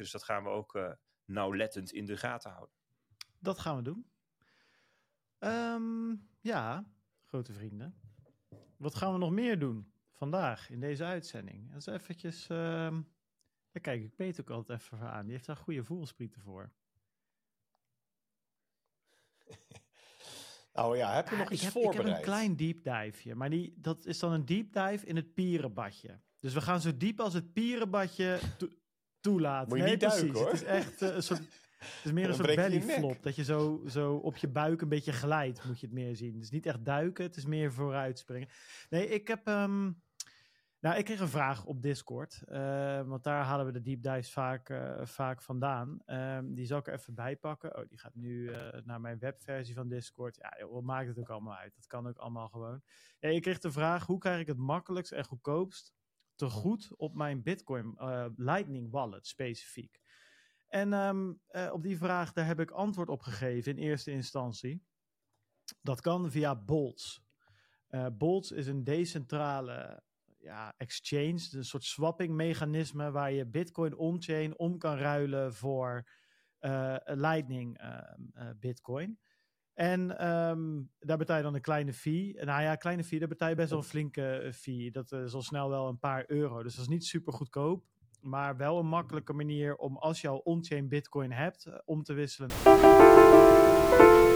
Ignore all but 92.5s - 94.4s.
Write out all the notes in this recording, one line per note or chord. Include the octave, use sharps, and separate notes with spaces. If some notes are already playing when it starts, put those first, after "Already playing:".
E4 G4
E4 G4
F4 A4
F4 A4
E4 G4
B4
F4 A4